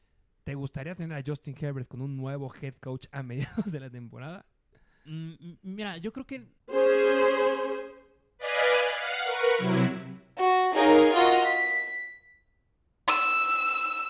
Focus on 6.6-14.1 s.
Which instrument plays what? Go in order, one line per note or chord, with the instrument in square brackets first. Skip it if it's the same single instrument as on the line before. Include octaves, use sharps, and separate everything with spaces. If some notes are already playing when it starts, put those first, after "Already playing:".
[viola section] C#4 G#4 C5
[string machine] B4 D5 D#5 F5 G#5 B5
F5 F#5
A#4 B4 C#6
C3 F#3 E4
[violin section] F#4
D#4 G#4 A#4 C#5 F5
F4 F#4 D#5 F#5
B6
[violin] E6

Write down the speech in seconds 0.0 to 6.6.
¿Te gustaría tener a Justin Herbert con un nuevo head coach a mediados de la temporada? Mm, m- mira, yo creo que